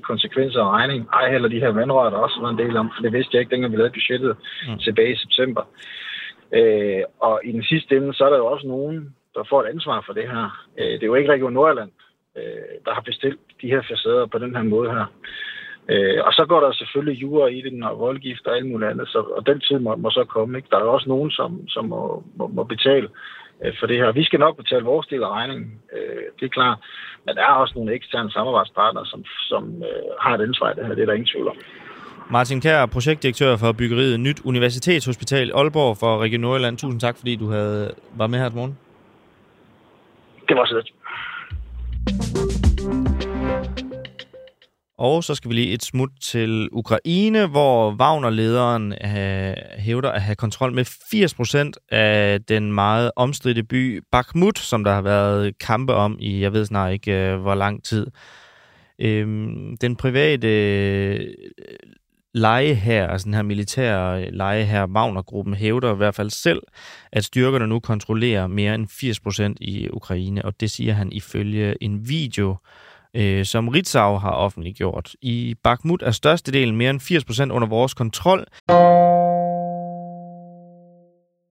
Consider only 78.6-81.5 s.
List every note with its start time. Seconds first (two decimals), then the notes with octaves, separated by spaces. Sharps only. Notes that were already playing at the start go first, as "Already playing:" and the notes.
78.69 F3 F4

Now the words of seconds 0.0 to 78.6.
konsekvenser af regning. Ej, heller de her vandrør, der også var en del om, for det vidste jeg ikke, dengang vi lavede budgettet mm. tilbage i september. Øh, og i den sidste ende, så er der jo også nogen, der får et ansvar for det her. Øh, det er jo ikke Region Nordjylland, øh, der har bestilt de her facader på den her måde her. Øh, og så går der selvfølgelig jura i det, og voldgift og alt muligt andet, så, og den tid må, må så komme. Ikke? Der er også nogen, som, som må, må, må betale øh, for det her. Vi skal nok betale vores del af regningen, øh, det er klart. Men der er også nogle eksterne samarbejdspartnere, som, som øh, har et ansvar i det her, det er der ingen tvivl om. Martin Kær, projektdirektør for byggeriet Nyt Universitetshospital Aalborg for Region Nordjylland. Tusind tak, fordi du havde var med her til morgen. Det var så lidt. Og så skal vi lige et smut til Ukraine, hvor Wagner-lederen øh, hævder at have kontrol med 80% af den meget omstridte by Bakhmut, som der har været kampe om i, jeg ved snart ikke, øh, hvor lang tid. Øhm, den private øh, lege her, altså den her militære øh, lege her, Wagner-gruppen hævder i hvert fald selv, at styrkerne nu kontrollerer mere end 80% i Ukraine, og det siger han ifølge en video, øh, Øh, som Ritzau har offentliggjort. I Bakhmut er størstedelen mere end 80% under vores kontrol,